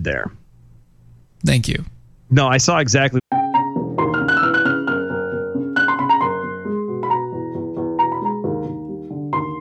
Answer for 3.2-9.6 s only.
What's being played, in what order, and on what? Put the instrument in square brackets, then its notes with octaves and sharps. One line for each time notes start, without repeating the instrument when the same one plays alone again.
[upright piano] C#3 G5
C#3 A#5
E1
D#2 C6
F6
C#3
F#6
E6
E3 F6
F#6
C#3 F6
F#1 F6
F#1
F#1
C#3
C#3 F#6
C6
C#3 B5
A#5
F#1 C6
F#1
G#3
B2
B5
B2 A#5
E2
E2
E2
B2 A#5
B5
G#3 A#5
D#2
D#2
G3
D3
D#2 C6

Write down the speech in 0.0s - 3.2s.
there. Thank you. No, I saw exactly